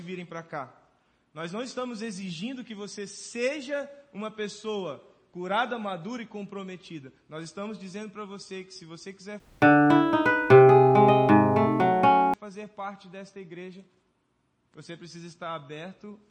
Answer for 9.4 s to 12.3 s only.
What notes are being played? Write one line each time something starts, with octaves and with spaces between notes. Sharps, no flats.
D3
E4
D#4
B4
C3
G#4
G#3
D#5
G#2
A3
F#3
C#4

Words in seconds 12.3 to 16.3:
fazer parte desta igreja, você precisa estar aberto